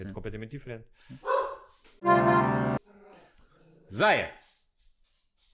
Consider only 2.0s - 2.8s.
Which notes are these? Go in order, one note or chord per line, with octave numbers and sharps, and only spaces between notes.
D2 C3 G3 F4
F4